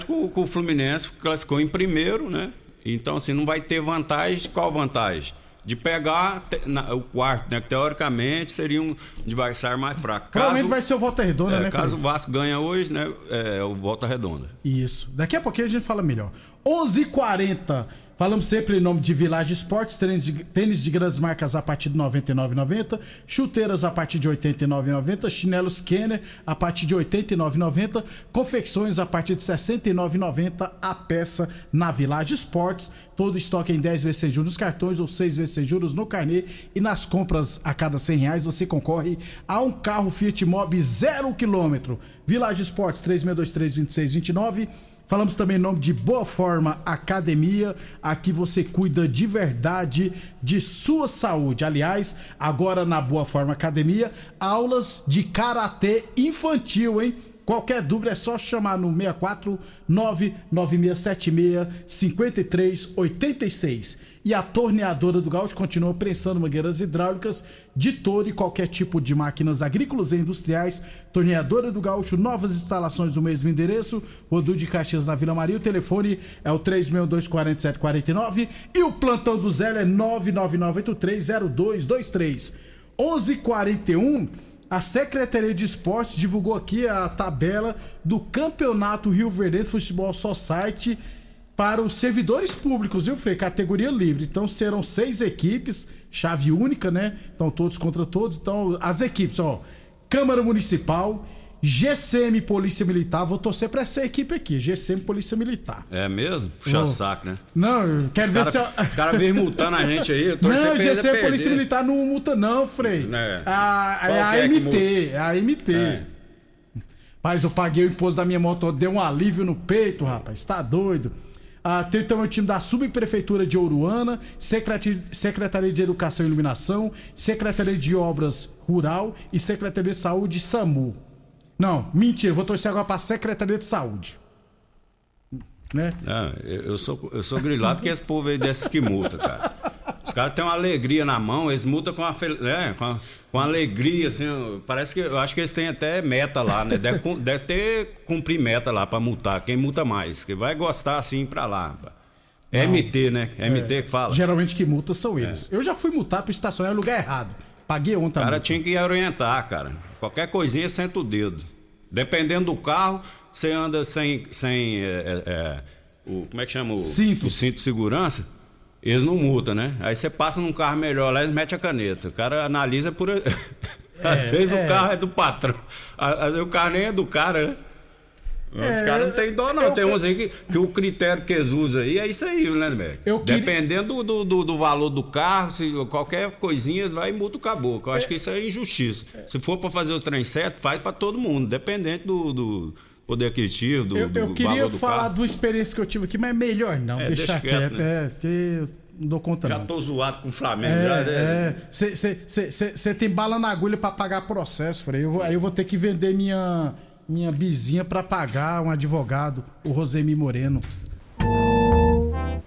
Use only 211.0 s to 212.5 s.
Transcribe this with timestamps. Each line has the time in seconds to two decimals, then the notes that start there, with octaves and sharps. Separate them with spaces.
211.20 G#1 E2 F3 A#3 A5
211.72 D#2
212.12 G2 E3 C4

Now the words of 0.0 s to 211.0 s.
é que o, Fluminense classificou em primeiro, né? Então, assim, não vai ter vantagem. Qual vantagem? De pegar na- o quarto, né? Que teoricamente seria um adversário mais fraco. Provavelmente Caso- vai ser o Volta Redonda, É, né, caso o? Vasco ganha hoje, né? É o volta redonda. Isso. Daqui a pouquinho a gente fala melhor. 11:40. Falamos sempre em nome de Village Esportes, tênis de, tênis de grandes marcas a partir de R$ 99,90, chuteiras a partir de R$ 89,90, chinelos Kenner a partir de R$ 89,90, confecções a partir de R$ 69,90 a peça na Village Esportes. Todo estoque em 10 vezes sem juros nos cartões ou 6 vezes sem juros no carnê. E nas compras a cada 100 reais você concorre a um carro Fiat Mobi zero quilômetro. Village Esportes 3623-2629. Falamos também em nome de Boa Forma Academia. Aqui você cuida de verdade de sua saúde. Aliás, agora na Boa Forma Academia, aulas de karatê infantil, hein? Qualquer dúvida é só chamar no 64 99676 5386. E a torneadora do Gaúcho continua prensando mangueiras hidráulicas de todo e qualquer tipo de máquinas agrícolas e industriais. Torneadora do Gaúcho, novas instalações no mesmo endereço. Rodul de Caxias na Vila Maria. O telefone é o 3624749 e o plantão do Zé é 999830223. 11:41 a Secretaria de Esportes divulgou aqui a tabela do Campeonato Rio Verde Futebol Society para os servidores públicos, viu, Frei? Categoria livre. Então serão seis equipes, chave única, né? Então todos contra todos. Então as equipes, ó, Câmara Municipal, GCM Polícia Militar. Vou torcer para essa equipe aqui, GCM Polícia Militar. É mesmo? Puxa Ô. saco, né? Não, eu quero Os ver caras se. eu- cara vêm multando a gente aí. eu Não, pra eles GC perder. Polícia Militar não multa, não, Frei. É. A, é a é AMT, é a AMT. É. Rapaz, eu paguei o imposto da minha moto, deu um alívio no peito, rapaz. Tá doido. Ah, tem também o time da Subprefeitura de Secretaria, Secretaria de Educação e Iluminação, Secretaria de Obras Rural e Secretaria de Saúde SAMU. Não, mentira, vou torcer agora pra Secretaria de Saúde. Né? Não, eu, eu sou, eu sou grilado que esse povo aí desses que multa, cara. Os caras têm uma alegria na mão, eles multam com, a, é, com, a, com alegria, assim. Parece que eu acho que eles têm até meta lá, né? Deve, deve ter cumprir meta lá pra multar. Quem multa mais? Que vai gostar assim pra lá. MT, né? MT que fala. Geralmente que multa são eles. Eu já fui multar por estacionar em lugar errado. Paguei ontem O cara tinha que orientar, cara. Qualquer coisinha senta o dedo. Dependendo do carro, você anda sem. sem é, é, é, o, como é que chama? O Cinto. O cinto de segurança. Eles não multam, né? Aí você passa num carro melhor lá, eles metem a caneta. O cara analisa por. Às vezes é. o carro é do patrão. Às vezes o carro nem é do cara, né? Os É, caras não tem dó, não. eu- tem uns aí que, que o critério que eles usam aí é isso aí, né, queria- Dependendo do, do, do valor do carro, se qualquer coisinha, vai e multa o caboclo. Eu acho que isso é injustiça. Se for pra fazer o trem certo, faz pra todo mundo, dependente do, do poder aquisitivo, do, Eu, do eu queria valor do falar carro. de uma experiência que eu tive aqui, mas melhor não, É, deixa deixa quieto. quieto, né? É, porque eu não dou conta Já não. tô zoado com o Flamengo. já, né? É, você tem bala na agulha pra pagar processo, Frei. Eu vou- aí eu vou ter que vender minha, minha bizinha pra pagar um advogado, o Rosemi Moreno,